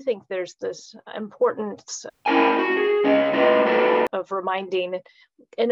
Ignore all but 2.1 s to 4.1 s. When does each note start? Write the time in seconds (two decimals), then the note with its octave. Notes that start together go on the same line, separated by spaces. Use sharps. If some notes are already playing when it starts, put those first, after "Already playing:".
2.26 C#4 E4 A#4 G5 G#5
2.59 F#4
2.77 G#4
3.04 C#3 C#4 D#5
3.33 A2 F4 B4 D#5
3.65 B1 G#2 F#4 A4 B4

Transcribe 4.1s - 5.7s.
of reminding, and